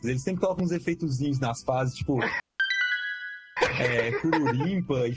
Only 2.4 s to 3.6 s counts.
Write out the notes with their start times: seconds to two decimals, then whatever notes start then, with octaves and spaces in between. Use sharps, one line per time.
2.60 G6
2.70 B6
2.81 F#6
2.92 G#6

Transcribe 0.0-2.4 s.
Ele sempre coloca uns efeitozinhos nas fases, tipo,